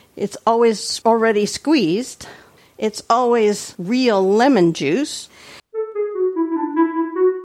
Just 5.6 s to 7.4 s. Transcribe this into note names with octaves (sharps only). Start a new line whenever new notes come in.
A4
G#4
F#4
E4
E4
D4
E4
E4
F#4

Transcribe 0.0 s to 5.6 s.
It's always already squeezed. It's always real lemon juice.